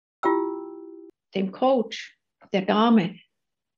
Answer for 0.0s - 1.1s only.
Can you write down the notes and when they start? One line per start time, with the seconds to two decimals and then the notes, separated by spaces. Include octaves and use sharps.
0.23 E4 F4 G4 G5 E6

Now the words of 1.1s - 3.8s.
dem Coach, der Dame